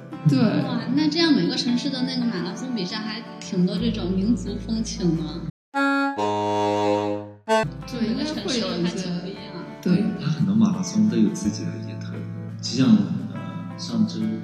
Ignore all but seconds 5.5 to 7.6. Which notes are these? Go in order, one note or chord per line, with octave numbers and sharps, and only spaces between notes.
C#4
G#2
A3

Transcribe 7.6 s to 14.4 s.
对应该会有一些。对，它很多马拉松都有自己的一些特点，就像呃上周